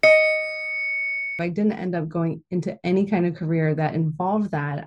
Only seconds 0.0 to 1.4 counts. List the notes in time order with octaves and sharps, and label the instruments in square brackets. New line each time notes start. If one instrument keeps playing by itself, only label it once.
[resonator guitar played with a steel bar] D#5 [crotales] C#7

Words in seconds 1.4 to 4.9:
I didn't end up going into any kind of career that involved that.